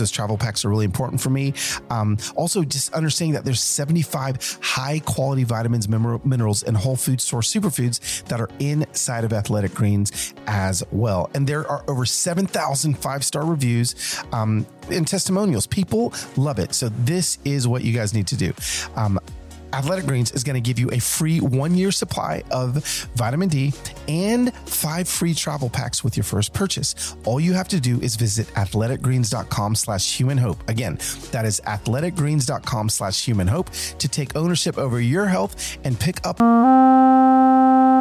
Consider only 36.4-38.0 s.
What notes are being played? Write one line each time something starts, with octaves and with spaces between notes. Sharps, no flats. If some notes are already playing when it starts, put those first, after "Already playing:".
Already playing: A#3
C4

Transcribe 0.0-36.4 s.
Those travel packs are really important for me. Um, also, just understanding that there's 75 high quality vitamins, minerals, and whole food source superfoods that are inside of Athletic Greens as well. And there are over 7,000 five star reviews um, and testimonials. People love it. So, this is what you guys need to do. Um, Athletic Greens is going to give you a free one year supply of vitamin D and five free travel packs with your first purchase. All you have to do is visit athleticgreens.com slash human hope. Again, that is athleticgreens.com slash human hope to take ownership over your health and pick up